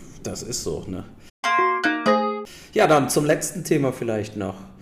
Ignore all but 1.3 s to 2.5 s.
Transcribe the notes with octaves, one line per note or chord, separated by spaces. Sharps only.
A#3 C6
F#4
A#3 D#4 F#6
A3 G#4 C5 A#6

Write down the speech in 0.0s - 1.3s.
das ist so. Ne?